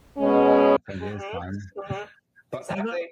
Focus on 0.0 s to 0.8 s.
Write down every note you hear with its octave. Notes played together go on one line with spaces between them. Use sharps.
B2 G#3 C#4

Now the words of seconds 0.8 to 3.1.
Ten years' time. Mm-hmm. But exactly.